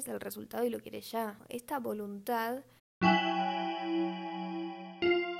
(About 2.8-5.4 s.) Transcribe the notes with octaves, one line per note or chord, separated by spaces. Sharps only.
F#3 E4 G5 G#5 F#7
F4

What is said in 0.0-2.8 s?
es el resultado y lo quiere ya. Esta voluntad